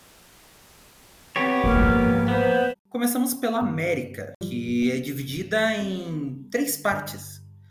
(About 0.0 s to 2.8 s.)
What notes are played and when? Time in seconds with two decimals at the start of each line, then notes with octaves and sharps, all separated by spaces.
1.36 B3 C4 G4 C#5
1.64 G1 A#3 A#4
1.76 G#2 F3
2.28 B3 C5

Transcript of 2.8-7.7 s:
Começamos pela América, que é dividida em três partes: